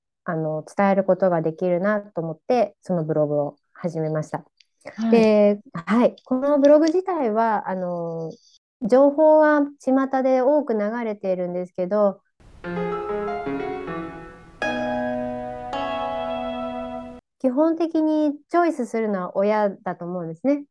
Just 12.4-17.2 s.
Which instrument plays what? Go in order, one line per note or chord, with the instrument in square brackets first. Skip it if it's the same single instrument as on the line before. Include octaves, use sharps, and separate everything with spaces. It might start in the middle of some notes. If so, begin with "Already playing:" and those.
[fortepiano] F3
G#4
E6
G#3
F5
C#3
F#4
E3
[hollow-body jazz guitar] B2 D#4 [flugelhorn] B3 [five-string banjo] G#5
[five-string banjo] C#4 [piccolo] E5